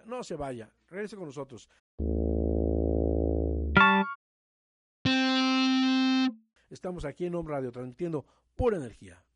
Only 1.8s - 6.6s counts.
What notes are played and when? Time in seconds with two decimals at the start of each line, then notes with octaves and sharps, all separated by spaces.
1.99 A1 D2
3.77 G3 A5 C#6 F6
5.06 C4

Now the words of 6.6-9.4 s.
Estamos aquí en Home Radio transmitiendo pura energía.